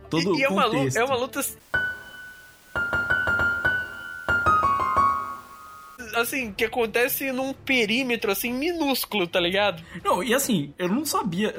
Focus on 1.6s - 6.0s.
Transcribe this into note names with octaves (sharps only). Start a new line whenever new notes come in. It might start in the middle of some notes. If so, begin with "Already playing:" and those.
F#6
F6
F6
F#6
F6
F6
F#6
F6
D#6
C#6
C6
C#6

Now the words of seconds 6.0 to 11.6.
assim, que acontece num perímetro, assim, minúsculo, tá ligado? Não, e assim, eu não sabia.